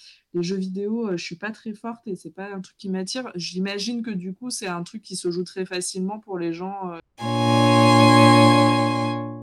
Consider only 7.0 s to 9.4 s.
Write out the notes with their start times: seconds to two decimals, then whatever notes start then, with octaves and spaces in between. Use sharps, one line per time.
7.23 A#2 D4 C#5 G#5 C6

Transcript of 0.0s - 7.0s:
les jeux vidéo, je suis pas très forte et c'est pas un truc qui m'attire. J'imagine que du coup, c'est un truc qui se joue très facilement pour les gens